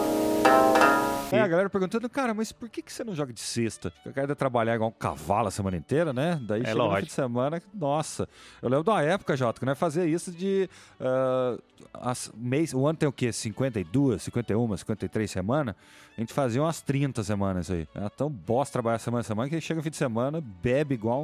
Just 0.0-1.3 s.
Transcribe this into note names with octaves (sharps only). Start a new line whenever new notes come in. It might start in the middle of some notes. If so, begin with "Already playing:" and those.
Already playing: A#2 C#3 G#3 D#4 G#4
C3
C3
C#3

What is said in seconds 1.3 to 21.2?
É, a galera perguntando, cara, mas por que, que você não joga de sexta? Porque o cara trabalhar igual um cavalo a semana inteira, né? Daí chega no fim lógico. de semana, nossa. Eu lembro de uma época, Jota, que nós fazia isso de... ah, as- mês, o ano tem o quê? 52, 51, 53 semanas? A gente fazia umas 30 semanas aí. Era tão bosta trabalhar semana a semana que chega no fim de semana, bebe igual